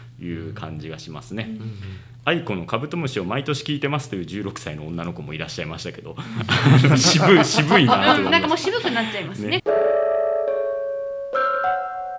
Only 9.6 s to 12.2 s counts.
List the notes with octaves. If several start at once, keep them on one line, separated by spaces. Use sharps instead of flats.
G#4 A4 C#5 D5 E5
C#5
C5 C#5 E6 F6 G6
F#5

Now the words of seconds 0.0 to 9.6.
いう感じがしますね。愛子のカブトムシを毎年聞いてますという16歳の女の子もいらっしゃいましたけど。渋い渋いなうんなんかもう渋くなっちゃいますねね。